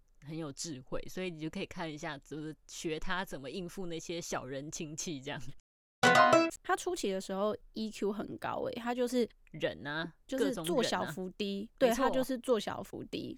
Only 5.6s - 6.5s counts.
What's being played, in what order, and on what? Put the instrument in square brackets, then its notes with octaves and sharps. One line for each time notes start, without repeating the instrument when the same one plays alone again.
[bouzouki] F3 G3 B3
[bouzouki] B3 [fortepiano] D#5 F5 C6
[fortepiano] E4 [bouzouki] E5